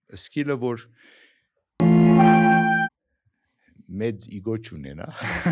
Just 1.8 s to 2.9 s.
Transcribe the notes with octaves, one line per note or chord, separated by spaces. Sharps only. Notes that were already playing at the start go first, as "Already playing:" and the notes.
Already playing: E3 A3 C#4 F4
G5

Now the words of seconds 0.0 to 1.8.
Սկիլը որ